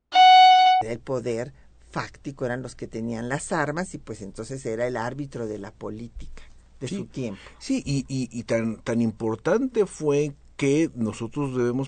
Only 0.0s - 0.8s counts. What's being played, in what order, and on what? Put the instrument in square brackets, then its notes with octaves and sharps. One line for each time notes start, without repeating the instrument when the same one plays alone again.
[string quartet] F#5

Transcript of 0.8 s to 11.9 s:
era el poder fáctico, eran los que tenían las armas y pues entonces era el árbitro de la política de su tiempo. Sí, y, y, tan, tan importante fue que nosotros debemos